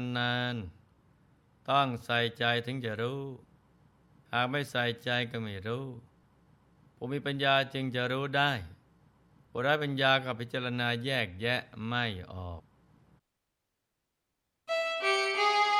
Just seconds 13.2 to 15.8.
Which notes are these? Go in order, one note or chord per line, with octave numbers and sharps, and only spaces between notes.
E5
G4 C#7
G#4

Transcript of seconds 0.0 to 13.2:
นานๆ ต้องใส่ใจถึงจะรู้หากไม่ใส่ใจก็ไม่รู้ผู้มีปัญญาจึงจะรู้ได้ผู้ไร้ปัญญากับพิจารณาแยกแยะไม่ออก